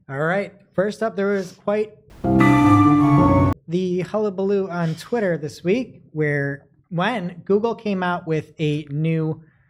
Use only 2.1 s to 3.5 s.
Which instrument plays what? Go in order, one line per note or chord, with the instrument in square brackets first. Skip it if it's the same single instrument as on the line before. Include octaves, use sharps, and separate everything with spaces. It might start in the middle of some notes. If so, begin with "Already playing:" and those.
[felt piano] C2 F5
[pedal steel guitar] D4 D#6 [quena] D6 [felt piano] B6
[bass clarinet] G#2
D3
[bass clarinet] C#3 [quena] C#6
[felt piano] B1 F#2 [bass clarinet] F#3